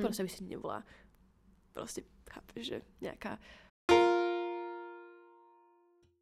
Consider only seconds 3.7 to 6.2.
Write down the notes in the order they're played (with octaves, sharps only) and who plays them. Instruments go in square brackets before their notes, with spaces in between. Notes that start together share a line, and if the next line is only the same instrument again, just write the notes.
[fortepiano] F4 A#4